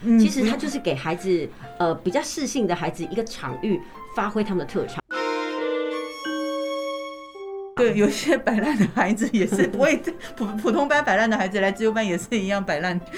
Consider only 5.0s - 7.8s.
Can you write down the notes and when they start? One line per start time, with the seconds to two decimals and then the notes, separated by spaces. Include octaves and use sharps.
5.11 D#4 F4 A#4 C5 E6 F#6
5.58 D4 A#4 B4
5.91 C#6
6.24 D#4 C#5 G6 F#7
7.35 G4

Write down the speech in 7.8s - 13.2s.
对，有些摆烂的孩子也是不会普普通班摆烂的孩子来自由班也是一样摆烂，